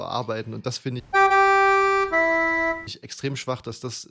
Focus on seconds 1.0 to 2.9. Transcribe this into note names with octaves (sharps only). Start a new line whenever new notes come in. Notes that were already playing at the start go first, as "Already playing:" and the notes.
G4 G5
G4 G5
E4 E5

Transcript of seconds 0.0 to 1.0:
erarbeiten. Und das finde